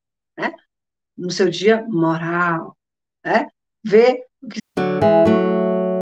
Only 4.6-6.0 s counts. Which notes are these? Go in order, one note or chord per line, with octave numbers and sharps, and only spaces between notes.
D3 F#3
E3 G#3
F#3 A3